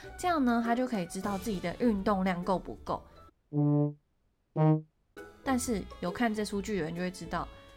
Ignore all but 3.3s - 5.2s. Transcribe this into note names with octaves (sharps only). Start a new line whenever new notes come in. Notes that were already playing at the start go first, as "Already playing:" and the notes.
D3
D#3